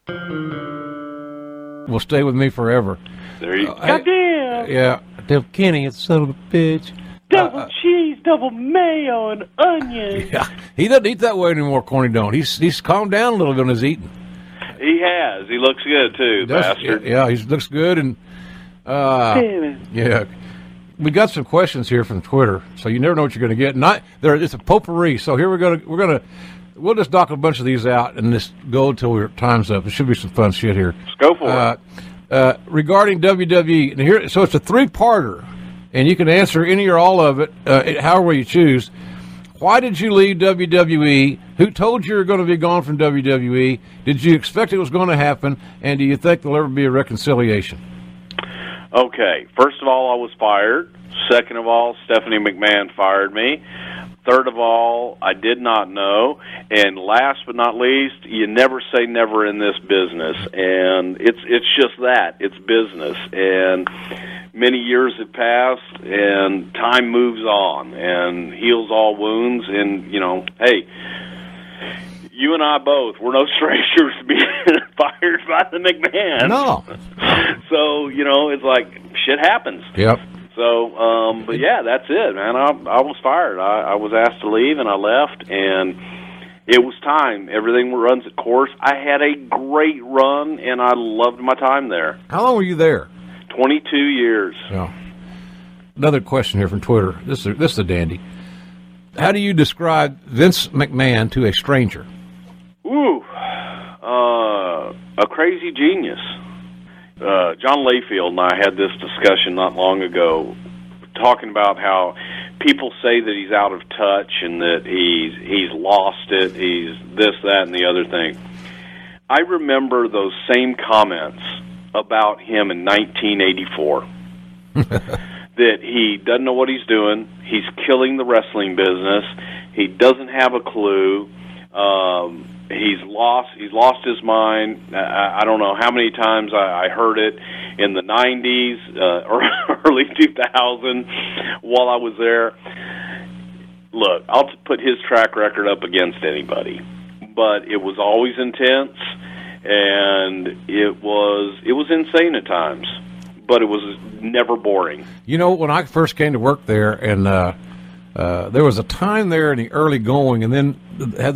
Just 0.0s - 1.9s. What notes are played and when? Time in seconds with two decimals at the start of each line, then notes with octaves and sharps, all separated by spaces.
0.09 F3
0.30 D#3
0.52 D3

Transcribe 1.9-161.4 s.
will stay with me forever. There you. Uh, Goddamn. Yeah. Devil Kenny, it's son of a bitch. Double uh, cheese, double mayo, and onion. Yeah, he doesn't eat that way anymore. Corny don't. He's he's calmed down a little bit on his eating. He has. He looks good too, Does, bastard. Yeah, he looks good, and uh, yeah. We got some questions here from Twitter, so you never know what you're going to get. Not there. It's a potpourri. So here we're going to we're going to we'll just knock a bunch of these out and just go until our time's up. It should be some fun shit here. Let's go for uh, it. Uh, regarding WWE. And here, so it's a three-parter, and you can answer any or all of it, uh, however you choose. Why did you leave WWE? Who told you you were going to be gone from WWE? Did you expect it was going to happen? And do you think there'll ever be a reconciliation? Okay. First of all, I was fired. Second of all, Stephanie McMahon fired me. Third of all, I did not know. And last but not least, you never say never in this business. And it's it's just that. It's business. And many years have passed and time moves on and heals all wounds and you know, hey, you and I both we're no strangers to being fired by the McMahon. No. So you know, it's like shit happens. Yep. So, um, but yeah, that's it, man. I, I was fired. I, I was asked to leave, and I left, and it was time. Everything runs its course. I had a great run, and I loved my time there. How long were you there? Twenty-two years. Yeah. Another question here from Twitter. This is this is a dandy. How do you describe Vince McMahon to a stranger? Ooh, uh, a crazy genius. Uh, John Layfield and I had this discussion not long ago, talking about how people say that he's out of touch and that he's he's lost it. He's this, that, and the other thing. I remember those same comments about him in 1984. that he doesn't know what he's doing. He's killing the wrestling business. He doesn't have a clue. Um, he's lost. He's lost his mind. I, I don't know how many times I, I heard it in the '90s uh, or early 2000 while I was there. Look, I'll put his track record up against anybody, but it was always intense, and it was it was insane at times but it was never boring. You know, when I first came to work there, and uh, uh, there was a time there in the early going, and then had